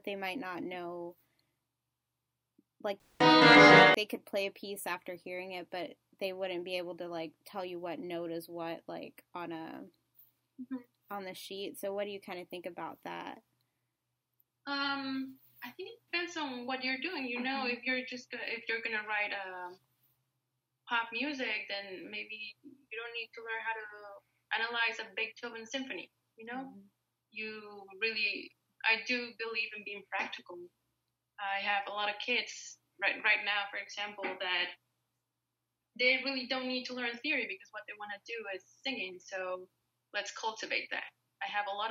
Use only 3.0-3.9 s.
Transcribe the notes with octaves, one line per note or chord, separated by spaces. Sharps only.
B3 D#4
A#3 D4
G#3 B3
F#3 A#3